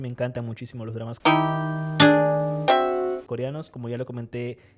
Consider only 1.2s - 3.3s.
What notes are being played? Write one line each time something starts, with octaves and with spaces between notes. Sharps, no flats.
D#3 D#4 E4 G4
D4 G#4
C4 F#4 E5